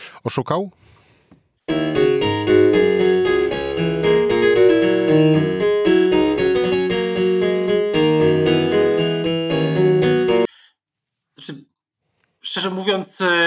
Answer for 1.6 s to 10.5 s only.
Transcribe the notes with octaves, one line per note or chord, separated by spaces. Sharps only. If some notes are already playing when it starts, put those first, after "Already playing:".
D#2 E4
C#3 F#4
G#2 A#4
G#2 F#4
F#2 G#4
F#3
C#2 G#4
C#2 C#4
E3
G#3 A#3
A#2 A#3
G#4
A#2 F#4
E4
F#3
D#3
F#2
G#3
F#3 E4
C#2 D#4
F#3 C#4
B3
F#3
C#4
F#3 A#3
F#3
G#3
G#3
D#3 A#3
F#2
E3 B3
G#3
E3
E3
D#2 C#4
F#3
F#3 B3
A#2 A#3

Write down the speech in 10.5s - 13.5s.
Znaczy, szczerze mówiąc,